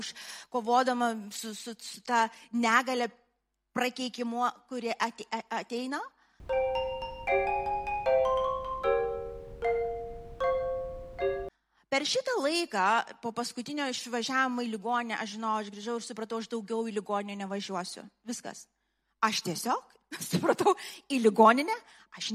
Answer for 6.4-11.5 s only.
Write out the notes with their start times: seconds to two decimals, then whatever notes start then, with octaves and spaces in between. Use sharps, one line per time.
6.49 C5 A#5
6.53 G5
6.75 A#5
7.02 A#5
7.27 G4 C#5 F5 G5
7.47 G#5
7.66 G#5
7.87 G#5
8.06 C5 E5 G5 A#5
8.25 C6
8.37 C6
8.44 C#6
8.65 C6
8.83 G4 A#4 C#5 G5 E6
9.62 A#4 F5
10.40 C5 F5 C#6
11.19 G4 C#5 F5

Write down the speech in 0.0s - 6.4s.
už, kovodama su, su, su ta negalė prakeikimu, kuri ateina?